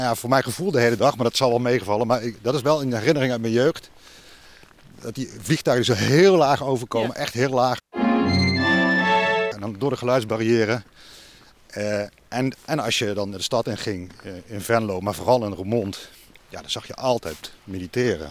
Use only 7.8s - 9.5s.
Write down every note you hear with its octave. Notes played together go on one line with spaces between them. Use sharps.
G#3 A#3 C4 C#4 F4 G#4
F#2 C3 C7
F#3 C4 E4 D5 A5 A6
A4 C#5 E5 A5